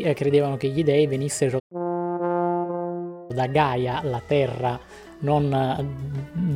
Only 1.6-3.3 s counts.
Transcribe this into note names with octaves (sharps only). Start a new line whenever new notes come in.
F3
F3
F3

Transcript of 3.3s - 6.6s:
da Gaia, la terra, non eh,